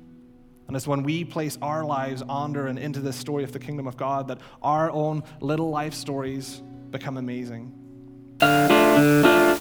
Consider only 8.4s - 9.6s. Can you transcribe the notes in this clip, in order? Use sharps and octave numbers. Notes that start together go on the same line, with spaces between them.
D3 F5
A3 D4 F4
D3
A3 D4 F4